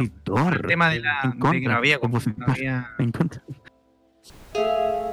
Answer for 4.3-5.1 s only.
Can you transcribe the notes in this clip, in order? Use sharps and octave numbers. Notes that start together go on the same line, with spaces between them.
A3 G#4 E5 F5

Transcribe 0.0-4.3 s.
Opositor. El tema de la En de contra. que no había, no Opositor. había, En contra.